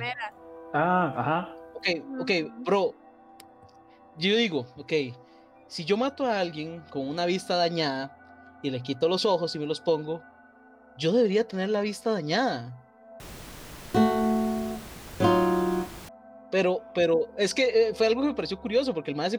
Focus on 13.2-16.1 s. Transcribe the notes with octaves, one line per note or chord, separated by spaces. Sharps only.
A3 F#4
F#3 D#4 F4